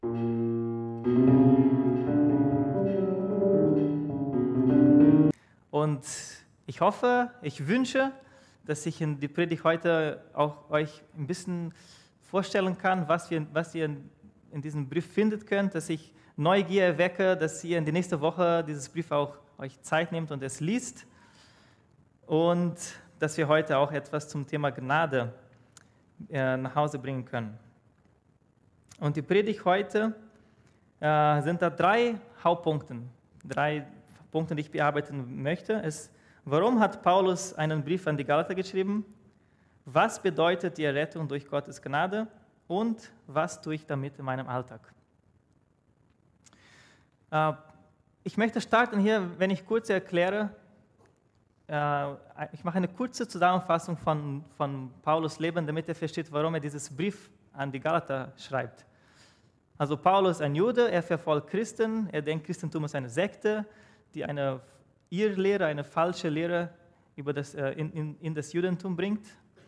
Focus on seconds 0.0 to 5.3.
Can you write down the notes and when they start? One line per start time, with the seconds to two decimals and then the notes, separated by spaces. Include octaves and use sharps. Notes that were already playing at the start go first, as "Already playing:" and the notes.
0.03 A#2
1.04 B2
1.16 C3
1.27 C#3
1.84 B2
2.07 D3
2.29 C#3
2.52 C#3
2.74 G3
2.97 F#3
3.19 G3
3.30 G#3
3.41 G3
3.53 D#3
3.64 D3
4.10 C#3
4.33 B2
4.55 C3
4.69 D3
4.85 D3
5.00 D#3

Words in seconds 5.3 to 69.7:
Und ich hoffe, ich wünsche, dass ich in die Predigt heute auch euch ein bisschen vorstellen kann, was, wir, was ihr in diesem Brief findet könnt, dass ich Neugier erwecke, dass ihr in die nächste Woche dieses Brief auch euch Zeit nehmt und es liest und dass wir heute auch etwas zum Thema Gnade äh, nach Hause bringen können. Und die Predigt heute äh, sind da drei Hauptpunkte, drei Punkte, die ich bearbeiten möchte. Es Warum hat Paulus einen Brief an die Galater geschrieben? Was bedeutet die Errettung durch Gottes Gnade? Und was tue ich damit in meinem Alltag? Äh, ich möchte starten hier, wenn ich kurz erkläre, äh, ich mache eine kurze Zusammenfassung von, von Paulus Leben, damit er versteht, warum er dieses Brief an die Galater schreibt. Also Paulus ist ein Jude, er verfolgt Christen, er denkt, Christentum ist eine Sekte, die eine ihr Lehre, eine falsche Lehre über das, äh, in, in, in, das Judentum bringt.